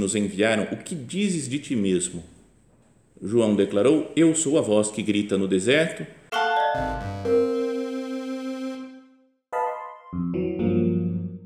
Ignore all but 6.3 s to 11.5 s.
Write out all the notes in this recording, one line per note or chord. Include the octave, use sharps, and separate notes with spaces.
A4 F5 F#5 A5 C#6 G7
D5 D#5
G#1 C3
G2
C4 A#4
B4 D#5 F5 A5 B5
C6
F2
E3 F#3
G2 F3 F#3 A#3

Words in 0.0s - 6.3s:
nos enviaram: O que dizes de ti mesmo? João declarou: Eu sou a voz que grita no deserto,